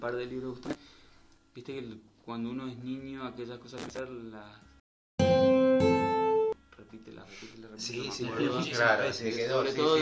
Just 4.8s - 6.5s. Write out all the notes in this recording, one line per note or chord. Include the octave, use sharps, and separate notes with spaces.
C4
A4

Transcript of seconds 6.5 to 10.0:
repite, las repite, las repite. Sí, sí, muchísimas Claro, se quedó, Sobre sí, todo sí.